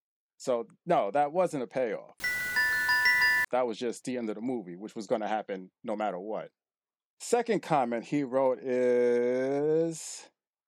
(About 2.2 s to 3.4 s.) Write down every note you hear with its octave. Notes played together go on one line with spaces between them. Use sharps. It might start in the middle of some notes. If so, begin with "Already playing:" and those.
F#6 B6
F#6
B5 A6
F#6
B5 A6
B5 B6
B5 A6